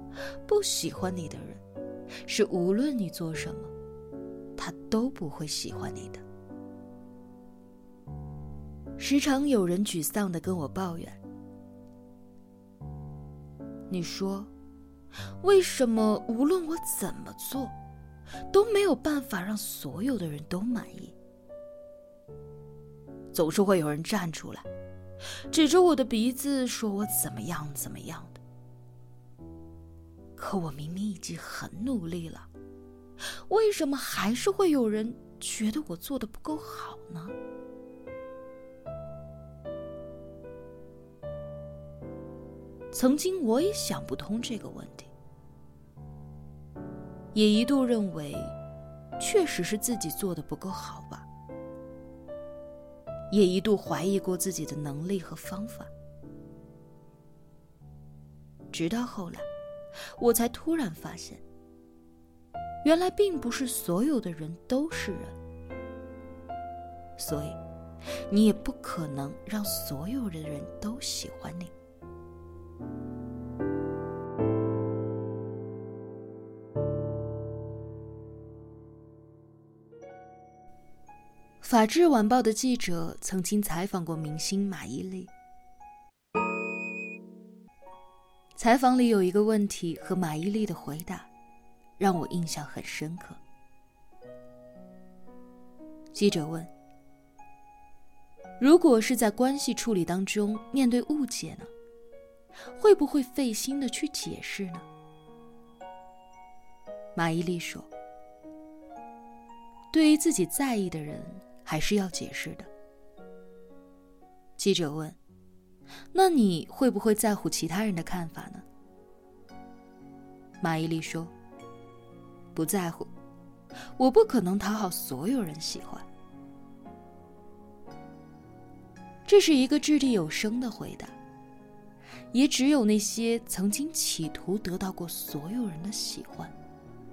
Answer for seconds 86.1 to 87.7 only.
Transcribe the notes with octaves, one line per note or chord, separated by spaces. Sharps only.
F#3 A3 E4 A4 A#4 C#5 A#5 D#7